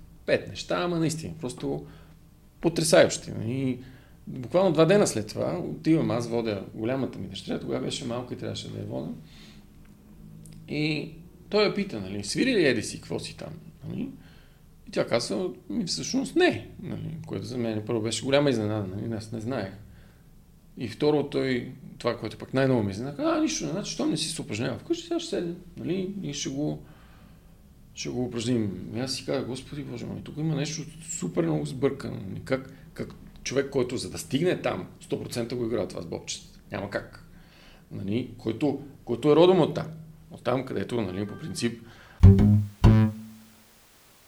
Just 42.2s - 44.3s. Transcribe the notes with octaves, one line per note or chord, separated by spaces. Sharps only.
G2
G#2
A2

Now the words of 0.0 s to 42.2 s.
Пет неща, ама наистина, просто потрясающи. И буквално два дена след това отивам, аз водя голямата ми дъщеря, тогава беше малко и трябваше да я вода. И той я пита, нали, свири ли еди си, какво си там? Нали? И тя казва, ми всъщност не, нали, което за мен първо беше голяма изненада, нали, аз не знаех. И второ, той, това, което пък най-ново ми изненада, а, нищо, значи, що не си се упражнява вкъщи, сега ще седем, нали, и ще го, ще го упражним. И аз си казах, Господи Боже мой, тук има нещо супер много сбъркано. Нали, как, как човек, който за да стигне там, 100% го играе това с бобчета. Няма как. Нали, който, който е родом от там. От там, където, нали, по принцип,